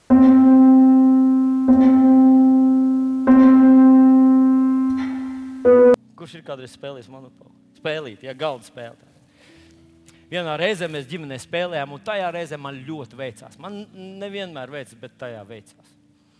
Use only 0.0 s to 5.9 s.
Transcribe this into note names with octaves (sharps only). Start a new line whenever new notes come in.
C4
C4
C4
B3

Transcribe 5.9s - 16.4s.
Kurš ir kādreiz spēlējis monopolu? Spēlīt, ja galda spēlē. Vienā reizē mēs ģimenē spēlējām, un tajā reizē man ļoti veicās. Man nevienmēr veicas, bet tajā veicās.